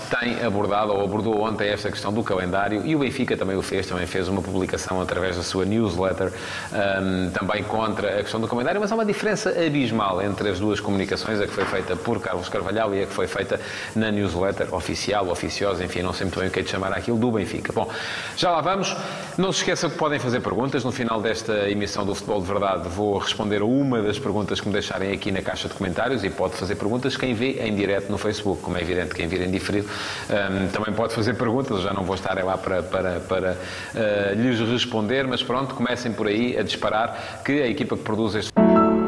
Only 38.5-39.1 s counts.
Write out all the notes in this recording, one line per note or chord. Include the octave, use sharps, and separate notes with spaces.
F#3 A3 E4 E5
E6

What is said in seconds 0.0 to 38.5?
tem abordado ou abordou ontem esta questão do calendário e o Benfica também o fez, também fez uma publicação através da sua newsletter um, ehm, também contra a questão do calendário, mas há uma diferença abismal entre as duas comunicações, a que foi feita por Carlos Carvalhal e a que foi feita na newsletter oficial, oficiosa, enfim, não sei muito bem o que é de chamar aquilo, do Benfica. Bom, já lá vamos. Não se esqueça que podem fazer perguntas no final desta emissão do Futebol de Verdade. Vou responder a uma das perguntas que me deixarem aqui na caixa de comentários e pode fazer perguntas quem vê em direto no Facebook, como é evidente, quem vir em diferido um, também pode fazer perguntas, já não vou estar lá para, para, para uh, lhes responder, mas pronto, comecem por aí a disparar que a equipa que produz este